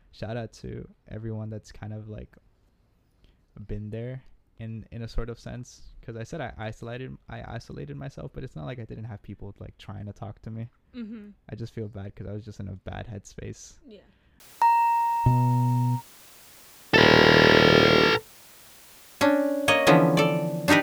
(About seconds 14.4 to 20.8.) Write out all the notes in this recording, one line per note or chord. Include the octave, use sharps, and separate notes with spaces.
A#5
B2 B3
D#1 A4 B4
C#4 D4
A#3 C#5 D#5
D3 E3 F3 B3 C#4
A4 D5
D4 D#4 G4 A#4 B4